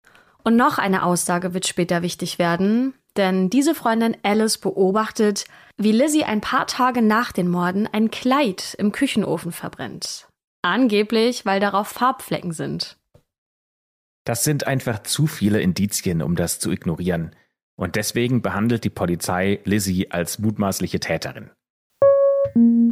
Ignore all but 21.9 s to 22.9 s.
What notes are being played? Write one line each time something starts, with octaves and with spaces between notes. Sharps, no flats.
C#5
A#3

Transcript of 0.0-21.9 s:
Und noch eine Aussage wird später wichtig werden, denn diese Freundin Alice beobachtet, wie Lizzie ein paar Tage nach den Morden ein Kleid im Küchenofen verbrennt. Angeblich, weil darauf Farbflecken sind. Das sind einfach zu viele Indizien, um das zu ignorieren. Und deswegen behandelt die Polizei Lizzie als mutmaßliche Täterin.